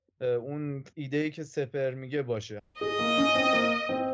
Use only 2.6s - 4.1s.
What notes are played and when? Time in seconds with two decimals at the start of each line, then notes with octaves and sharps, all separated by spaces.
2.81 G#4 D#5
2.99 A#3
3.18 C#4
3.35 C4
3.53 A#3
3.89 C4